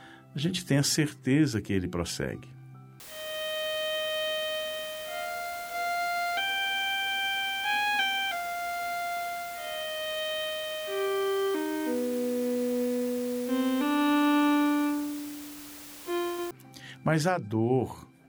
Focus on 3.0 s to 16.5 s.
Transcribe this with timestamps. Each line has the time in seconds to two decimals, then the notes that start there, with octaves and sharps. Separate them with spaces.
3.14 D#5
5.08 F5
5.72 F5
6.37 G5
7.66 G#5
7.99 G5
8.31 F5
9.60 D#5
10.89 G4
11.54 D#4
11.86 B3
13.49 C4
13.81 D4
16.07 F4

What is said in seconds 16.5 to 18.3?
Mas a dor